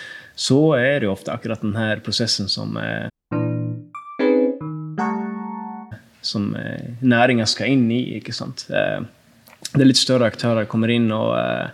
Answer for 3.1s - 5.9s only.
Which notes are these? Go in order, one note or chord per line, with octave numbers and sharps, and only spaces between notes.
A#2 E3 D4
D6
C4 C#4 D#4 G#4 B4
D#3
G3 A3 F#5 A5 A#5 C#6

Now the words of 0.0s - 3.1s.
så er det ofte akkurat denne prosessen som,